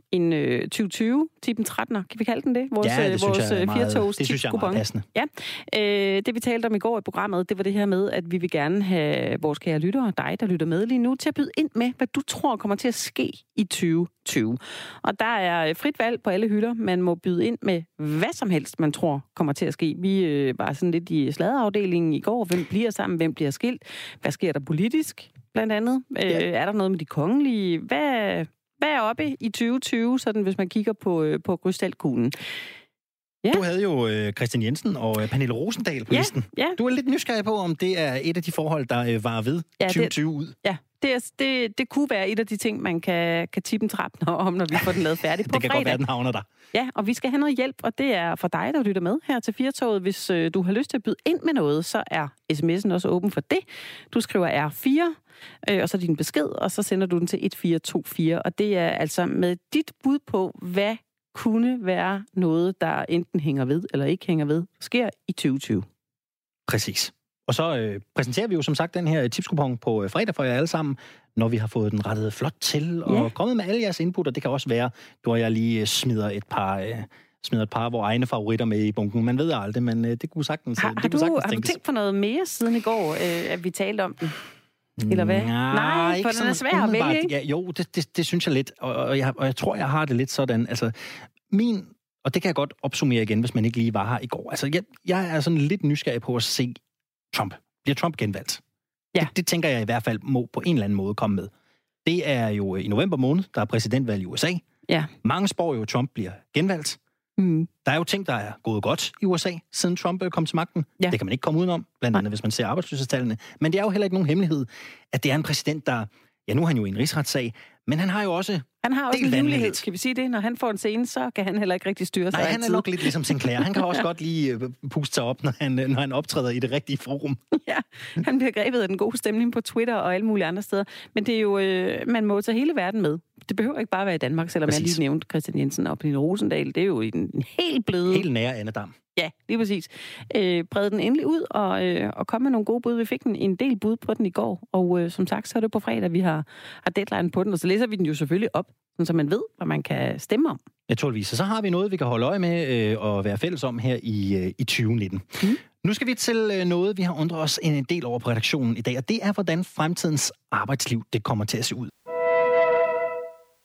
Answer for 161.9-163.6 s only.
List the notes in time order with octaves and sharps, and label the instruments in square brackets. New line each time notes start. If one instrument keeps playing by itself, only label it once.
[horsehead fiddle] B4 E5